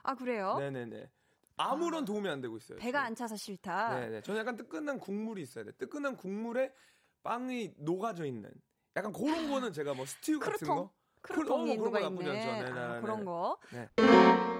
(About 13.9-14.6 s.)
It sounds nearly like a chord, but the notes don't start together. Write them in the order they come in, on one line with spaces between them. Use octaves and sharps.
A3 C4 A#3 F#3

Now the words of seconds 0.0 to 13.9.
아 그래요? 네네네. 아무런 도움이 안 되고 있어요. 배가 지금. 안 차서 싫다. 네네. 저는 약간 뜨끈한 국물이 있어야 돼. 뜨끈한 국물에 빵이 녹아져 있는. 약간 그런 거는 제가 뭐 스튜 같은 거. 크루통이 어, 뭐 그런 거 나쁘지 않죠. 네, 아, 그런 거. 네.